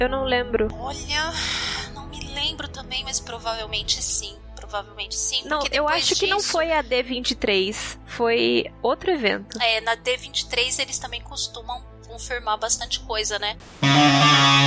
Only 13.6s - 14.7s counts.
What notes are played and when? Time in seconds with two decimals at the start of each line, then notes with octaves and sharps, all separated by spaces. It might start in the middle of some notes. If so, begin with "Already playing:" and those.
13.83 C#3
13.94 D3
14.08 C#3
14.20 D3
14.33 C#3